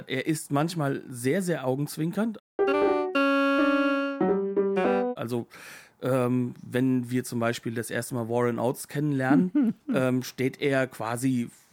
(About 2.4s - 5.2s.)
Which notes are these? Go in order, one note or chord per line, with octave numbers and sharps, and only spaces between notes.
G4
C#4
D4
G4
F#4
C#4
D4
F#3
G3
G3
F#3
G3 B3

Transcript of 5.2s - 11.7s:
Also ähm, wenn wir zum Beispiel das erste Mal Warren Oates kennenlernen, ähm, steht er quasi